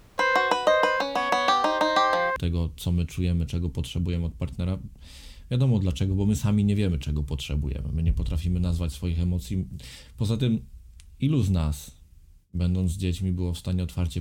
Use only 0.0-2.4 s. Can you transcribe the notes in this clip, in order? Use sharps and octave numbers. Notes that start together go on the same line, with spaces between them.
B4 C5
F#4
B4
C5 D#5
B4
C#4
B3 C#5
B3
G4
D#4 C5
D#4
G4
F3